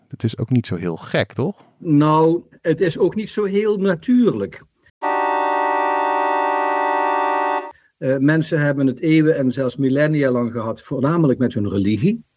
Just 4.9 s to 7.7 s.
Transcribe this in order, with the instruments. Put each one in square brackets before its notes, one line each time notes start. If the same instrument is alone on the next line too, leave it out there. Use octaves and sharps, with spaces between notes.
[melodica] D4 D#4 F#4 G4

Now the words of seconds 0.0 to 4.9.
Het is ook niet zo heel gek, toch? Nou, het is ook niet zo heel natuurlijk.